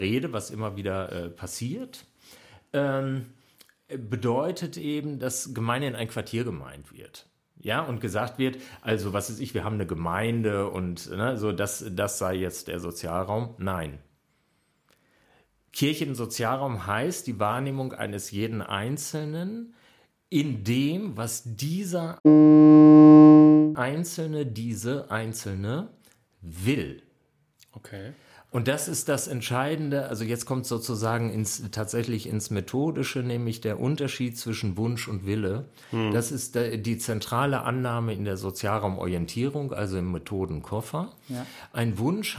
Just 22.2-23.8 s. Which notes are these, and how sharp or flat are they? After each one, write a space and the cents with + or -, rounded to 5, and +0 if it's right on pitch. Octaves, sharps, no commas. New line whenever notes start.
D#3 -30